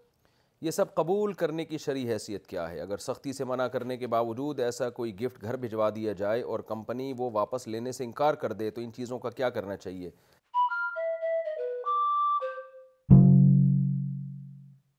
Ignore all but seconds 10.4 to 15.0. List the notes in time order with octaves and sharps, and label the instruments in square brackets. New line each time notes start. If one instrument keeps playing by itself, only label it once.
[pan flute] B5
F6
E5
E5
D#5
B4
D6
C5
[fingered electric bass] C#3 F#3